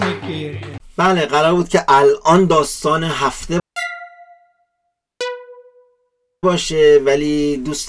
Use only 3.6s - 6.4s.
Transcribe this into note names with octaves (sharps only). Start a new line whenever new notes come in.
F5 B6
B4